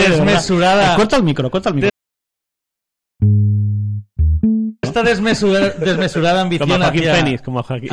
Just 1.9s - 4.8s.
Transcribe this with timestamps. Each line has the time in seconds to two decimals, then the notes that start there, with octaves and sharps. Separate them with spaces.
3.22 G#2
4.19 D#2
4.43 A3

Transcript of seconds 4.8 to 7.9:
esta desmesura- desmesurada ambición Como Joaquín hacia, Phoenix, como Joaquín.